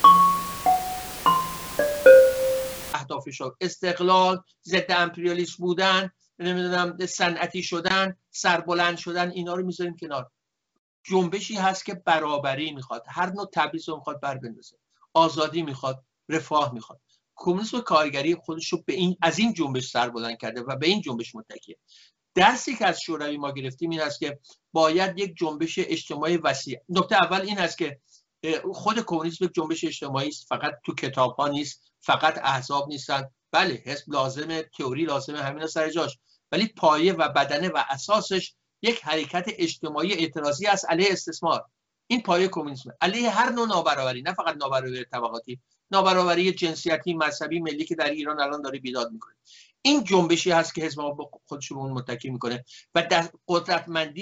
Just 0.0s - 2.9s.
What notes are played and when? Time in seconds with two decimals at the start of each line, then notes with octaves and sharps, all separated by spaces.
0.04 C#6
0.66 F#5
1.26 C6
1.79 D5
2.06 C5